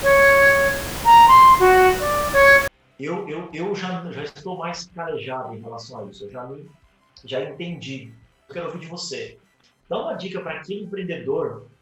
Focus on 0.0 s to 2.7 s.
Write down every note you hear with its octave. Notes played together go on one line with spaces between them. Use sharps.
C#5
A#5
C6
F#4
D5
C#5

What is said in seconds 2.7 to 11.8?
Eu, eu, eu já, já estou mais calejado em relação a isso. Eu já, me, já entendi. Eu quero ouvir de você. Dá uma dica para aquele empreendedor,